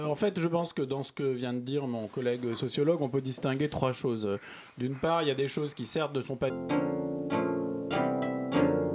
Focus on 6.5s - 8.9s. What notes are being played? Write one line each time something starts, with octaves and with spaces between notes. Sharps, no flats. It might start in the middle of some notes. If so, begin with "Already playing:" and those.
Already playing: F2 C3 A3 C4 F5
D3 F3 A#3 C#4
A#2 F3 A3 C#4
C3 E3 G3 B3 F5
E5
F#2 D3 F3 A#3 C#4 F5